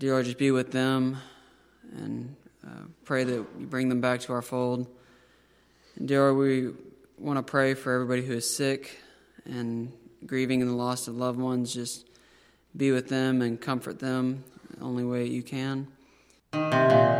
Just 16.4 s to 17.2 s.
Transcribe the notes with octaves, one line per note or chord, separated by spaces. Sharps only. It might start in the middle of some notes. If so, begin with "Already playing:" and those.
D#3
C3
A#2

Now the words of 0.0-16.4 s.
dear Lord, just be with them and uh, pray that you bring them back to our fold. And dear Lord, we want to pray for everybody who is sick and grieving in the loss of loved ones. Just be with them and comfort them the only way you can.